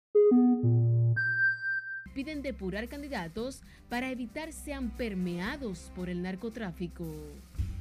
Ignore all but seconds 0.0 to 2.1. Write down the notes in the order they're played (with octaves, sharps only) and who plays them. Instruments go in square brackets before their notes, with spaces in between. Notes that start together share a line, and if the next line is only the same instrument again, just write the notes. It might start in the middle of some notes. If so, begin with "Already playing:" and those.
[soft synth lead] G#4
B3
A#2
G6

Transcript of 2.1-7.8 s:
piden depurar candidatos para evitar sean permeados por el narcotráfico.